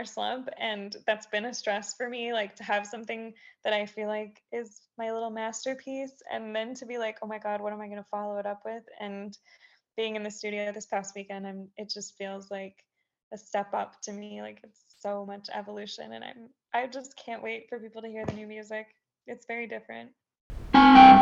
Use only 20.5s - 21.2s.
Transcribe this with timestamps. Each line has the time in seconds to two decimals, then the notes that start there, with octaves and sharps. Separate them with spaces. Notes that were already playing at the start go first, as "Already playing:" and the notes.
20.74 C4 G#5
20.95 G2 G5